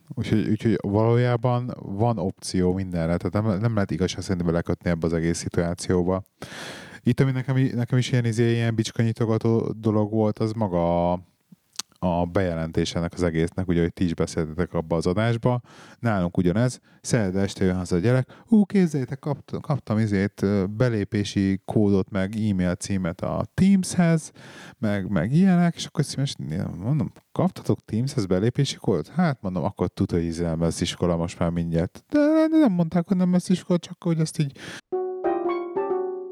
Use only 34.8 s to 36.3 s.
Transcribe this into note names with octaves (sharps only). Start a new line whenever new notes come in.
F#4
E4 F4 G4 D5 D#5 G5
F4 B5 C#6
C#4 G4 A5
F#4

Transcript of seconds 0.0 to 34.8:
Úgyhogy, úgyhogy valójában van opció mindenre, tehát nem, nem lehet igazság szerint belekötni ebbe az egész szituációba. Itt, ami nekem, nekem is ilyen, izé, ilyen bicskanyitogató dolog volt, az maga a a bejelentésének az egésznek, ugye, hogy ti is beszéltetek abba az adásba. Nálunk ugyanez, szerda este jön haza a gyerek, ú, képzeljétek, kaptam, kaptam izét, belépési kódot, meg e-mail címet a Teamshez, meg, meg ilyenek, és akkor szíves, mondom, kaptatok Teamshez belépési kódot? Hát mondom, akkor tudod, hogy nem lesz iskola most már mindjárt. De, de nem mondták, hogy nem lesz iskola, csak hogy ezt így